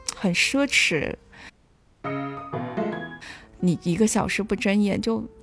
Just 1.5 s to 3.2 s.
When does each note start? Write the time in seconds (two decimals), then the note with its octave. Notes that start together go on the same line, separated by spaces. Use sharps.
2.04 C#3 D#5 E6 C#7
2.37 D#6
2.52 A1 B2 F5
2.77 F#3 G#3 A3 F4
2.92 E2 G#6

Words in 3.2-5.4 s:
你一个小时不睁眼，就